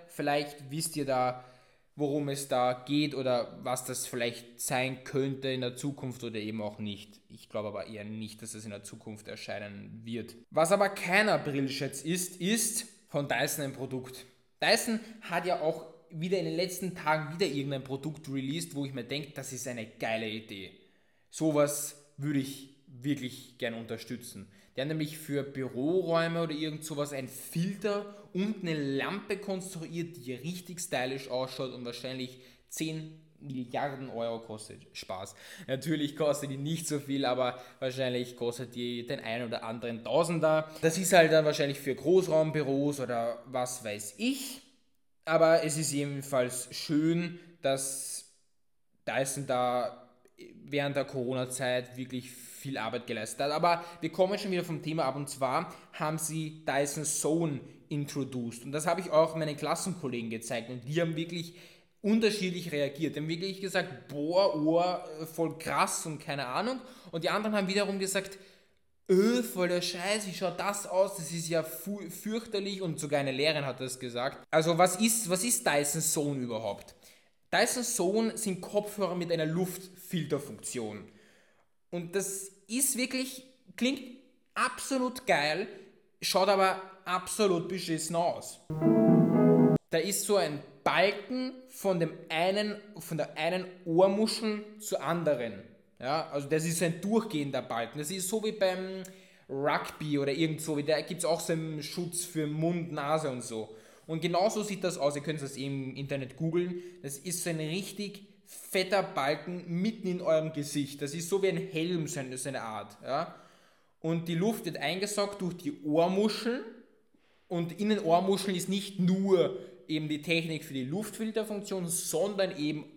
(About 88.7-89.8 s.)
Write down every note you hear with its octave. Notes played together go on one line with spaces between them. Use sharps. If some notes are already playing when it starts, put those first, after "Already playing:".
Already playing: D#3
A3 E4
E3
B3 D#4 G#4
D#3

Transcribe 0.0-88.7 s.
Vielleicht wisst ihr da worum es da geht oder was das vielleicht sein könnte in der Zukunft oder eben auch nicht. Ich glaube aber eher nicht, dass es in der Zukunft erscheinen wird. Was aber kein Aprilscherz ist, ist von Dyson ein Produkt. Dyson hat ja auch wieder in den letzten Tagen wieder irgendein Produkt released, wo ich mir denke, das ist eine geile Idee. Sowas würde ich wirklich gern unterstützen. Der nämlich für Büroräume oder irgend sowas ein Filter und eine Lampe konstruiert, die richtig stylisch ausschaut und wahrscheinlich 10 Milliarden Euro kostet. Spaß. Natürlich kostet die nicht so viel, aber wahrscheinlich kostet die den einen oder anderen Tausender. Das ist halt dann wahrscheinlich für Großraumbüros oder was weiß ich. Aber es ist jedenfalls schön, dass Dyson da während der Corona-Zeit wirklich viel Arbeit geleistet hat. Aber wir kommen schon wieder vom Thema ab und zwar haben sie Dyson Zone introduced. Und das habe ich auch meinen Klassenkollegen gezeigt und die haben wirklich unterschiedlich reagiert. Die haben wirklich gesagt, boah, Ohr, voll krass und keine Ahnung. Und die anderen haben wiederum gesagt, öh, voll der Scheiß, wie schaut das aus? Das ist ja fürchterlich und sogar eine Lehrerin hat das gesagt. Also was ist, was ist Dyson Zone überhaupt? Dyson Zone sind Kopfhörer mit einer Luftfilterfunktion. Und das ist wirklich, klingt absolut geil, schaut aber absolut beschissen aus.